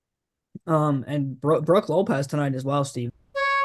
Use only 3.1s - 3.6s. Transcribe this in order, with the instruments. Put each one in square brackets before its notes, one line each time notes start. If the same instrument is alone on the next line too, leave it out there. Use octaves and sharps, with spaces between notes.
[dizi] C#5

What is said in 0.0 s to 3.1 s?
Um, and Bro- Brook Lopez tonight as well, Steve.